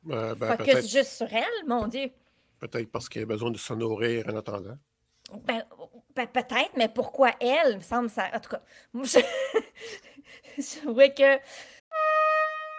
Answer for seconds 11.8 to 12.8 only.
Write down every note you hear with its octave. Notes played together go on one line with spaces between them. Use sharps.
D#5